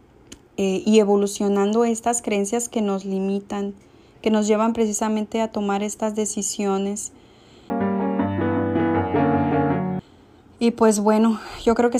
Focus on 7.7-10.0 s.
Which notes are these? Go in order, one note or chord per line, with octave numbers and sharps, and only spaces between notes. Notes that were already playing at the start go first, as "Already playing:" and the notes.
Already playing: G3 A#3 C#4
G3
A#3 C#4
G2
E3 B3
G2
E3 B3
F#2
D3 A#3 C#4
F#2
D3 A#3 C#4
F#3